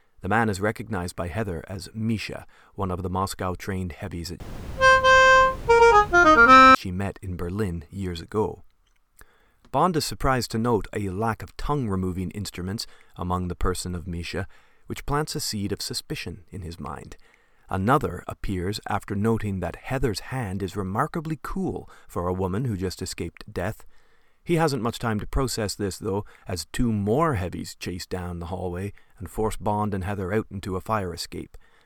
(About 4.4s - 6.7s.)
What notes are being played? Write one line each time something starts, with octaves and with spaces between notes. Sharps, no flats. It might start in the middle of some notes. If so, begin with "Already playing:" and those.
C5
C5
A#4
A#4
G#4
F4
D#4
A#3
C4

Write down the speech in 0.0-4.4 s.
The man is recognized by Heather as Misha, one of the Moscow trained heavies that